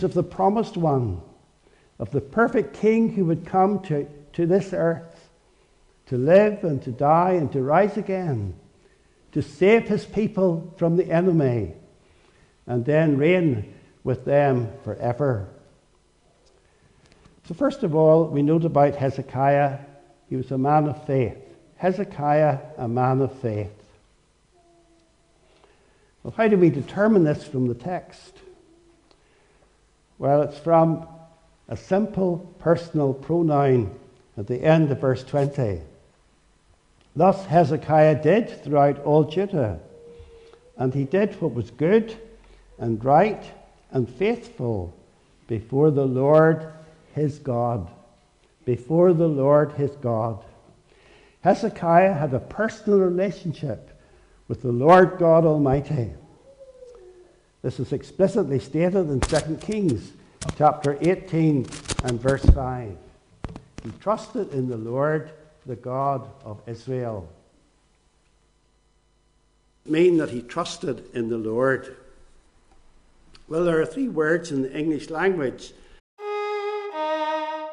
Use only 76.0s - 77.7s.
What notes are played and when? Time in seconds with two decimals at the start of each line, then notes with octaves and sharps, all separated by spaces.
76.21 G#4
76.92 D#4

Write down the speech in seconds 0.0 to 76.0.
of the promised one, of the perfect king who would come to, to this earth to live and to die and to rise again, to save his people from the enemy, and then reign with them forever. So, first of all, we note about Hezekiah, he was a man of faith. Hezekiah, a man of faith. Well, how do we determine this from the text? Well, it's from a simple personal pronoun at the end of verse 20. Thus Hezekiah did throughout all Judah, and he did what was good and right and faithful before the Lord his God, before the Lord his God. Hezekiah had a personal relationship with the Lord God Almighty. This is explicitly stated in 2 Kings chapter 18 and verse 5. He trusted in the Lord, the God of Israel. Mean that he trusted in the Lord. Well, there are three words in the English language